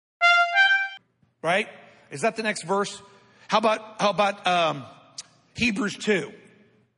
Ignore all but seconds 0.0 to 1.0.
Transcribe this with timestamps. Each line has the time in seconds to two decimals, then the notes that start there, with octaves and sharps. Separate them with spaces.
0.22 F5
0.55 G5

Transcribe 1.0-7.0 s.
right? Is that the next verse? How about, how about, um, Hebrews 2?